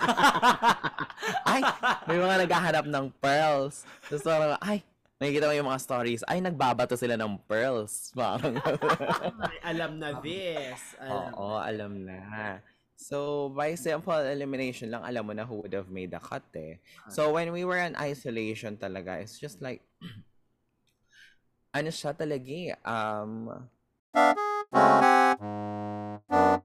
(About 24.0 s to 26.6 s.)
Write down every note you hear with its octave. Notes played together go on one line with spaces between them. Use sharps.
B3 D4 E5 F5
G#4
C#3 G#3 A3 C4 C#4 F#4
C4 G4 F#5 G#5
G#2
F#2 B3 D4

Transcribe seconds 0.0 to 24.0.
ay! May mga naghahanap ng pearls. Tapos parang, ay! Nakikita mo yung mga stories. Ay, nagbabato sila ng pearls. Parang, Ay, alam na this. Alam. oo, alam na. So, by simple elimination lang, alam mo na who would have made the cut eh. So, when we were in isolation talaga, it's just like, ano siya talaga eh, um,